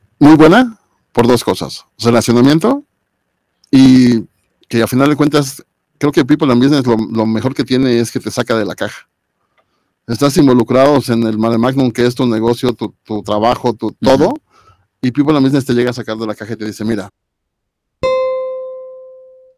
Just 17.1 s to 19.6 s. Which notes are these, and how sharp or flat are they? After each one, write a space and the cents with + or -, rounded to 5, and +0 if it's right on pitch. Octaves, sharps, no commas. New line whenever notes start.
C5 -15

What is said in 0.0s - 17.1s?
muy buena por dos cosas, relacionamiento y que a final de cuentas, creo que People and Business lo, mejor que tiene es que te saca de la caja. Estás involucrados en el Mare Magnum, que es tu negocio, tu, trabajo, tu todo, y People and Business te llega a sacar de la caja y te dice, mira,